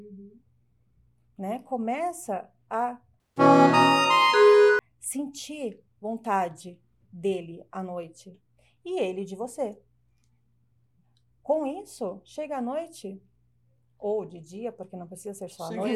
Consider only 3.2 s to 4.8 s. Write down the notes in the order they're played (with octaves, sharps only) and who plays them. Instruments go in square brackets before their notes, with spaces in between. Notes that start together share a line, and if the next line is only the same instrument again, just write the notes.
[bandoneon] B2 E3 C#4
A#5 D#6
C6
[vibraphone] G#4 [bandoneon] B4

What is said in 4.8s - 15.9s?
sentir vontade dele à noite e ele de você. Com isso, chega à noite ou de dia, porque não precisa ser só à noite.